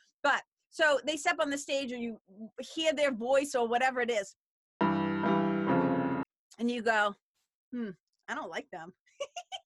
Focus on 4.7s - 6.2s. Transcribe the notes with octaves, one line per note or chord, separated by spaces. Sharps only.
G2 E3 G3
G2 E3 G3
F1 F2 C#3 F3